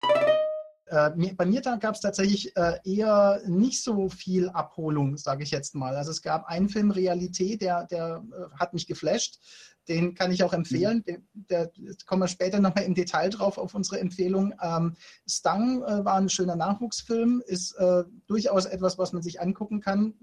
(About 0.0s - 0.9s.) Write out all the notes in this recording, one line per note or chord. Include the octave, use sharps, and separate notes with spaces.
B5
D5
E5
D5
D#5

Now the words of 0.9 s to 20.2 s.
Äh, bei mir gab es tatsächlich äh, eher nicht so viel Abholung, sage ich jetzt mal. Also es gab einen Film Realität, der, der äh, hat mich geflasht. Den kann ich auch empfehlen. Mhm. Der kommen wir später nochmal im Detail drauf auf unsere Empfehlung. Ähm, Stang äh, war ein schöner Nachwuchsfilm, ist äh, durchaus etwas, was man sich angucken kann.